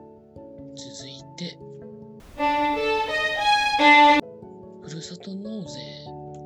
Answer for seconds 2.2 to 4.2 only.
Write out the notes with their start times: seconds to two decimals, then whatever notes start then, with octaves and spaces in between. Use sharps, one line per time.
2.39 D4
2.74 A4
3.10 D#5
3.39 G#5
3.80 D4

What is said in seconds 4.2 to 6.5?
ふるさと納税